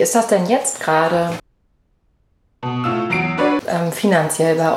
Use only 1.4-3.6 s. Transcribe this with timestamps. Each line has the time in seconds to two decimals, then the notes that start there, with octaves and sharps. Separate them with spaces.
2.63 B2
2.84 A2 F4 E6
3.10 E2 F#3 C7 D7
3.38 D4 F#4 B4 C#5 D5